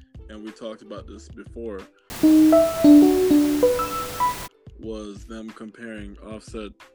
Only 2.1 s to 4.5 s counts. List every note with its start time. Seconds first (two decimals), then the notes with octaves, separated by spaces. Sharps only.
2.23 D#4
2.52 E5
2.84 D4
3.02 F#4
3.31 D4
3.63 B4
3.79 E6
4.20 B5